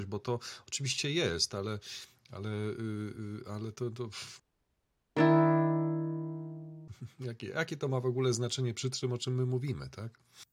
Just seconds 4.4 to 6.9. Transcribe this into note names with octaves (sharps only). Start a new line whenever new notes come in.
D#3 D4 E4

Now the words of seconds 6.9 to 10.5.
jakie, jakie to ma w ogóle znaczenie przy tym, o czym my mówimy, tak?